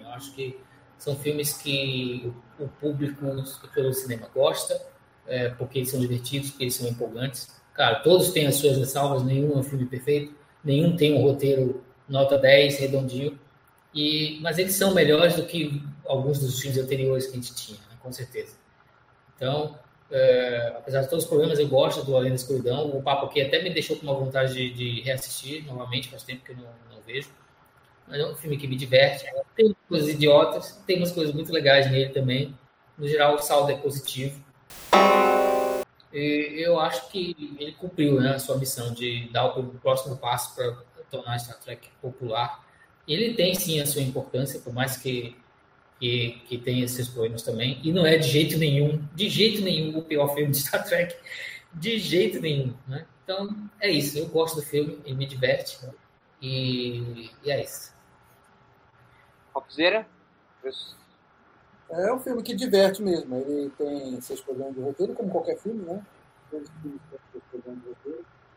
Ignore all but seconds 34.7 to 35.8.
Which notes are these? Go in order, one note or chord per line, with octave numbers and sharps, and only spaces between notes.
G3 G#3 C4 F#4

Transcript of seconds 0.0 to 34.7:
Eu acho que são filmes que o, o público pelo cinema gosta, é, porque eles são divertidos, porque eles são empolgantes. Cara, todos têm as suas ressalvas, nenhum é um filme perfeito, nenhum tem um roteiro nota 10, redondinho. E, mas eles são melhores do que alguns dos filmes anteriores que a gente tinha, né, com certeza. Então, é, apesar de todos os problemas, eu gosto do Além da Escuridão. O papo aqui até me deixou com uma vontade de, de reassistir novamente, faz tempo que eu não, não, vejo. Mas é um filme que me diverte. Tem coisas idiotas, tem umas coisas muito legais nele também. No geral, o saldo é positivo.